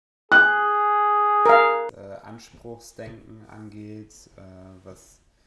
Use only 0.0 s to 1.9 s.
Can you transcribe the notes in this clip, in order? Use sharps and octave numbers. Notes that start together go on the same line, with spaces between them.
G#4 F#6
A#4 F5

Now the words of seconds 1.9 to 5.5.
äh, Anspruchsdenken angeht, äh, was,